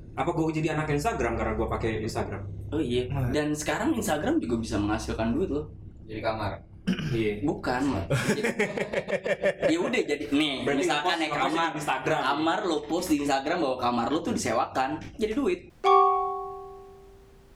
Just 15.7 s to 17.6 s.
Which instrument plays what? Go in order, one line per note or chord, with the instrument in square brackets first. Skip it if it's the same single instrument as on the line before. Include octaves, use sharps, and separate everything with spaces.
[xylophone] G4 F#5 G5 C#6 D6